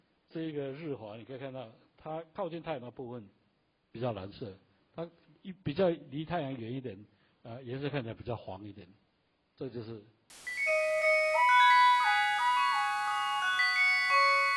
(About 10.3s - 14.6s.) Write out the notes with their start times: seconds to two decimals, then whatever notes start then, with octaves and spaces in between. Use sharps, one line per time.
10.47 B6
10.57 C#7
10.67 D#5 D#7
11.02 D#5 C#7
11.36 B5
11.49 F#6
11.60 G#6
11.70 B6
12.00 D#6
12.04 G#5 F#6
12.39 B5 D#6
12.57 C#6
12.73 G#5
13.08 D#6
13.42 F#5 F#6
13.59 B6
13.76 C#7
14.10 C#5 C#6